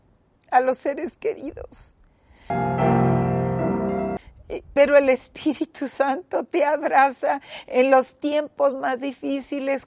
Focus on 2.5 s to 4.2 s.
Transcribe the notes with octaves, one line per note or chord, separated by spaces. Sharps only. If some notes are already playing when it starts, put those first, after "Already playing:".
Already playing: C2 C3 F3 A#3 F5 G#5
C2 C3 F3 A#3 E5 G5
C2 C3 E3 G3 A#3 E5
F5
E5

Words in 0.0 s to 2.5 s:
a los seres queridos,